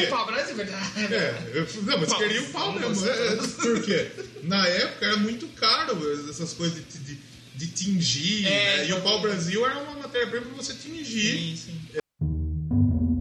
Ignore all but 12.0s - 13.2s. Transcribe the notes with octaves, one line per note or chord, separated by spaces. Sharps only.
D#2 D#3
D2 G2 B3
B1 E2 A#3 B3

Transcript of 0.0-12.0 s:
O pau Brasil, verdade. É, eu, não, mas Pau. queria o pau mesmo. Nossa. É, é, por quê? Na época era muito caro essas coisas de, de, de tingir, É, né? E o pau-brasil era uma matéria-prima pra você tingir. Sim, sim. É.